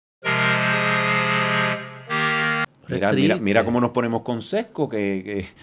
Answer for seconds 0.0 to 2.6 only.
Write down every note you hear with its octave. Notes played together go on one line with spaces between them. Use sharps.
C3 F3 G#3 A#4
G#4
D#3 A#3 G4